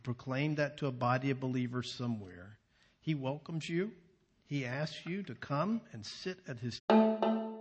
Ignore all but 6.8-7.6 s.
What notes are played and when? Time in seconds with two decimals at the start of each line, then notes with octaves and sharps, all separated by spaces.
6.90 A3
7.22 A3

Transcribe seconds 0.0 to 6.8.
proclaim that to a body of believers somewhere. He welcomes you. He asks you to come and sit at his